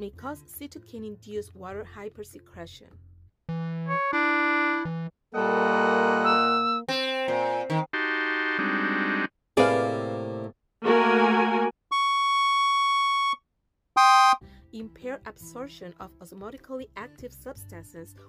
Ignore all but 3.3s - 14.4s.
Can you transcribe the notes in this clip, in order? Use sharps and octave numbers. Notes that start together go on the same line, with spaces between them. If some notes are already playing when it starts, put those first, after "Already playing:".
E3
C#5
D4 E4
E3
A#2 G3 A#3 A4 D#5 F#5
E6
C4
A#2
D#3
D#4 F#4 G4 A5 C6
G3 G#3 C4 D4 D#4 F#4
A2 C3 A#3 G#4 B4 D5 F5
A3 A#3 F#4 A#4 G#5
C#6
G5 C6 D#6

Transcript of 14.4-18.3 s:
impaired absorption of osmotically active substances